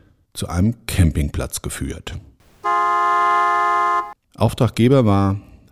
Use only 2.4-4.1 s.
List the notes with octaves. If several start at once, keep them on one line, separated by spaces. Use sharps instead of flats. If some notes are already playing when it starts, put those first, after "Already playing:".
F4 G#4